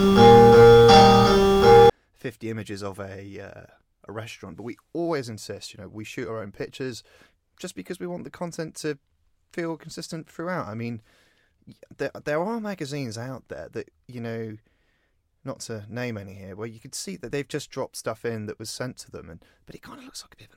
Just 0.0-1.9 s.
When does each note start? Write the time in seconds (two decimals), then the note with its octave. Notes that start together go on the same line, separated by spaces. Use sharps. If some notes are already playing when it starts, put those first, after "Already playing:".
Already playing: G3
0.16 A#2
0.53 A#2
0.89 G3 D#4 G4
1.25 G3
1.62 A#2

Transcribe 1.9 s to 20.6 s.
50 images of a uh, a restaurant, but we always insist, you know, we shoot our own pictures just because we want the content to feel consistent throughout. I mean, there there are magazines out there that you know, not to name any here, where you could see that they've just dropped stuff in that was sent to them, and but it kind of looks like a bit of